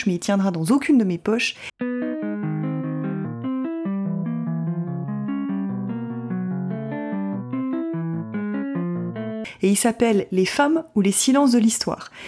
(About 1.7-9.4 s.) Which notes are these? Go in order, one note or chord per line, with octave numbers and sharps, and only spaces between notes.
B3
D#4
G#3
D#3
C4
D#3
G3
A#2
C4
E4
G3
E3
A#3
E3
F3
C#3
G#3
C#4
G3
B2
A#3
B2
F#3
C#3
A3
D4
G3
B2
C4
E4
E3
A2
G#3
C#4
F3
A#2
A3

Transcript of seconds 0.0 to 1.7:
mais il tiendra dans aucune de mes poches,